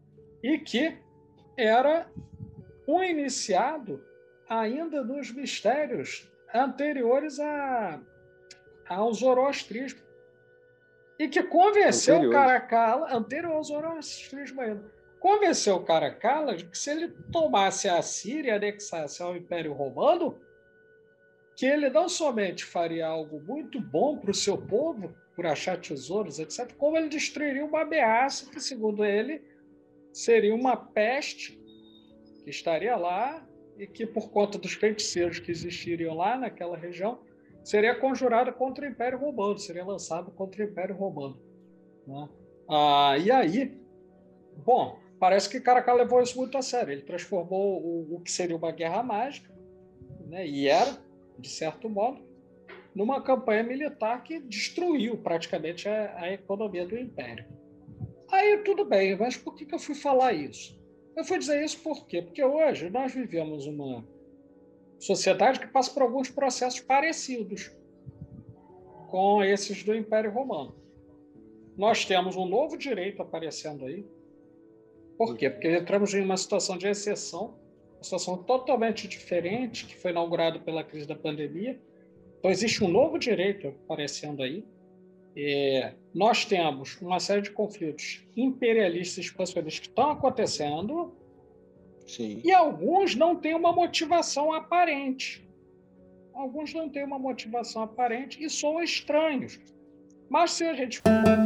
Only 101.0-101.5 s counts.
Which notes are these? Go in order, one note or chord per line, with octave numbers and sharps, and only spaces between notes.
A3
A3